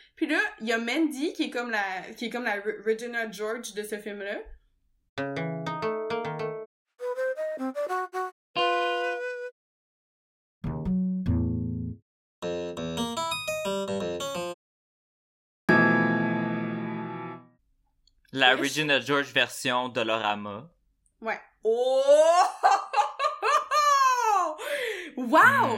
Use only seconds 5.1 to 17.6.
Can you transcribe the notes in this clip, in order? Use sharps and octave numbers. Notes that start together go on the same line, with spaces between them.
C#3
E3
D#4
A3
A#3
D#3
A3
B4
C5
D#5
C4
D5
F#4
F#4
F4 B4
D#2 C#3
F#3
E2 A2
F2
E2
A#3
E4
D#6
D#5
G3
G2
F2
C#4
F3
B2 E3 F3 A3 G#6